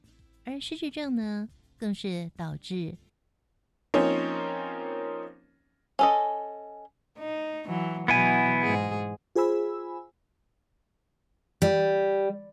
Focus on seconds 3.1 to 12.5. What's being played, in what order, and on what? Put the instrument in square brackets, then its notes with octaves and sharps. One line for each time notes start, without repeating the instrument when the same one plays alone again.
[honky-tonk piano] F3 A#3 C4 C#4 D#4 C#5
[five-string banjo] C#4 A4 D#5
[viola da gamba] D#4
E3 F#3
[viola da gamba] B2 E3 F#3 [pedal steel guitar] B3 E4 G#5
[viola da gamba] G#2 G#4
[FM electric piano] F4 G#4 C5 G#5 B5 E6
[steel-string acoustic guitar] G3